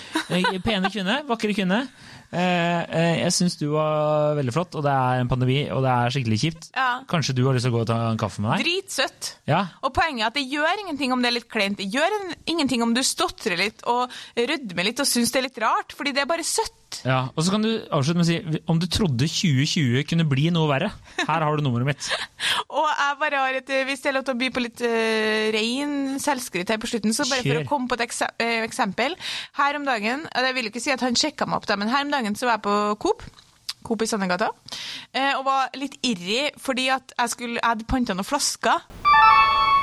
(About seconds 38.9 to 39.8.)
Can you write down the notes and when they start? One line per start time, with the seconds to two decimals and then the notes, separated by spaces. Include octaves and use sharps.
39.05 D6
39.13 A5
39.22 E6
39.30 C#6